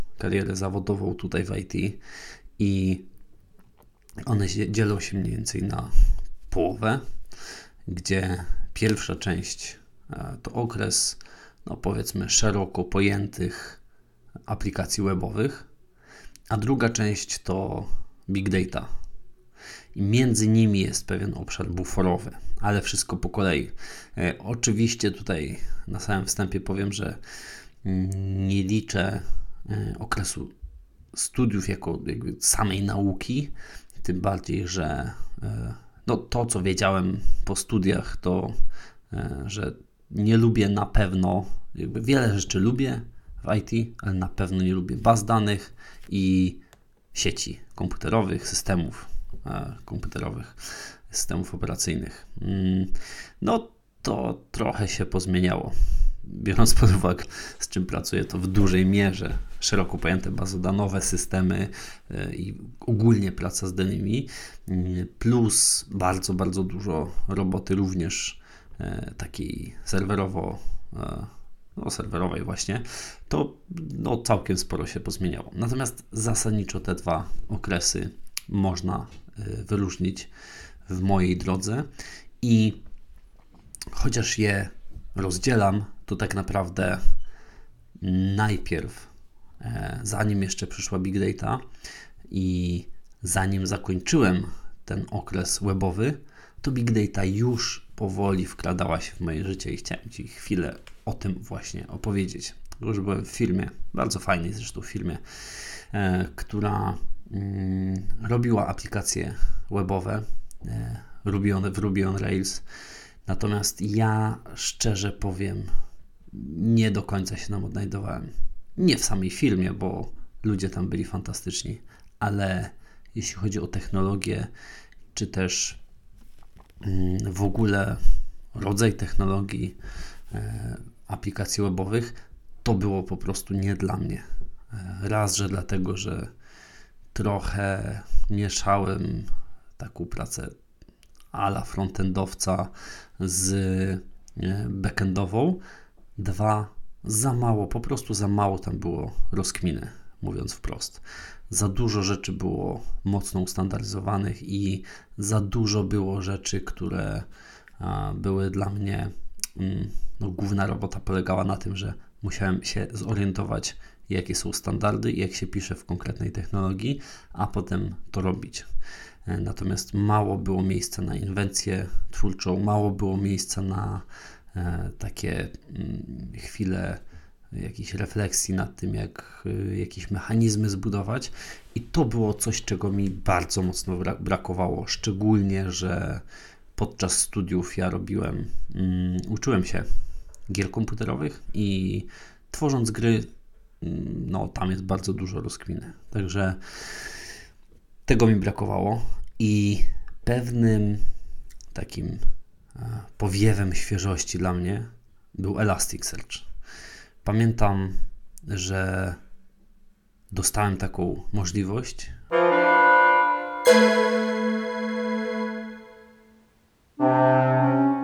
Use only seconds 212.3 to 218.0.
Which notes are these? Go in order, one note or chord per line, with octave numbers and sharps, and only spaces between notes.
E3 F3
D4 F4 B4 C5 F5
A3 B4 G#6 C7
C3 D4
C#4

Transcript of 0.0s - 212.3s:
karierę zawodową tutaj w IT. I one się, dzielą się mniej więcej na połowę, gdzie pierwsza część e, to okres, no powiedzmy, szeroko pojętych aplikacji webowych, a druga część to big data. I między nimi jest pewien obszar buforowy, ale wszystko po kolei. E, oczywiście tutaj na samym wstępie powiem, że nie liczę e, okresu studiów jako samej nauki, tym bardziej, że e, no, to, co wiedziałem po studiach, to e, że nie lubię na pewno, jakby wiele rzeczy lubię w IT, ale na pewno nie lubię baz danych i sieci komputerowych, systemów komputerowych, systemów operacyjnych. Mm, no to trochę się pozmieniało biorąc pod uwagę, z czym pracuję, to w dużej mierze szeroko pojęte bazodanowe systemy e, i ogólnie praca z danymi, mm, plus bardzo, bardzo dużo roboty również e, takiej serwerowo, e, no serwerowej właśnie, to no, całkiem sporo się pozmieniało. Natomiast zasadniczo te dwa okresy można wyróżnić w mojej drodze i chociaż je rozdzielam, to tak naprawdę najpierw, e, zanim jeszcze przyszła Big Data i zanim zakończyłem ten okres webowy, to Big Data już powoli wkradała się w moje życie i chciałem Ci chwilę o tym właśnie opowiedzieć. Już byłem w filmie, bardzo fajnej zresztą filmie, e, która mm, robiła aplikacje webowe e, Ruby w Ruby on Rails. Natomiast ja szczerze powiem, nie do końca się nam odnajdowałem. Nie w samej filmie, bo ludzie tam byli fantastyczni, ale jeśli chodzi o technologię, czy też mm, w ogóle rodzaj technologii e, aplikacji webowych, to było po prostu nie dla mnie. E, raz, że dlatego, że trochę mieszałem taką pracę ala frontendowca z e, backendową, Dwa, za mało, po prostu za mało tam było rozkminy, mówiąc wprost. Za dużo rzeczy było mocno ustandaryzowanych i za dużo było rzeczy, które były dla mnie mm, no, główna robota polegała na tym, że musiałem się zorientować, jakie są standardy i jak się pisze w konkretnej technologii, a potem to robić. E, natomiast mało było miejsca na inwencję twórczą, mało było miejsca na takie mm, chwile jakiejś refleksji nad tym, jak e, jakieś mechanizmy zbudować. I to było coś, czego mi bardzo mocno brakowało. Szczególnie, że podczas studiów ja robiłem, um, uczyłem się gier komputerowych i tworząc gry, um, no tam jest bardzo dużo rozkminy. Także tego mi brakowało i pewnym takim e, powiewem świeżości dla mnie był Elasticsearch. Pamiętam, że dostałem taką możliwość